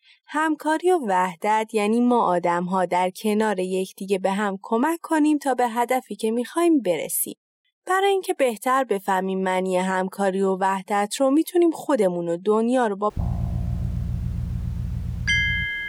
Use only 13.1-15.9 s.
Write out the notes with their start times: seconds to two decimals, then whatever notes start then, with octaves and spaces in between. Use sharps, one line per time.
13.17 E1 A#1
15.28 G#6 C7 G7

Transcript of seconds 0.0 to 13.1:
همکاری و وحدت یعنی ما آدم ها در کنار یکدیگه به هم کمک کنیم تا به هدفی که می‌خوایم برسیم. برای اینکه بهتر بفهمیم معنی همکاری و وحدت رو می‌تونیم خودمون و دنیا رو با